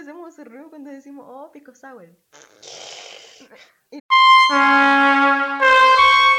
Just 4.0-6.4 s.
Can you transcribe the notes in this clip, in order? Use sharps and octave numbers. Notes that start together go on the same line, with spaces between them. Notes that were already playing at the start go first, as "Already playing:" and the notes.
C6
C#4
C5
C#6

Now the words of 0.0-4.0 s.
hacemos ese ruido cuando decimos, oh, pico sour. Y